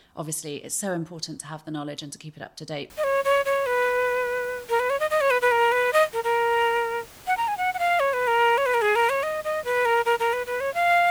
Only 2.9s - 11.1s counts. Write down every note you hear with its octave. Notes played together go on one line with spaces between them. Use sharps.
D#5
C#5
C#5
C#5
B4
A#4
B4
C#5
D#5
D#5
C#5
B4
B4
A#4
B4
D#5
A#4
A#4
F#5
A#5
G#5
F#5
F#5
F5
C#5
B4
A#4
C#5
B4
A#4
G#4
A#4
C#5
D#5
D#5
B4
A#4
A#4
A#4
B4
B4
C#5
F5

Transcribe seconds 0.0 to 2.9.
Obviously, it's so important to have the knowledge and to keep it up to date,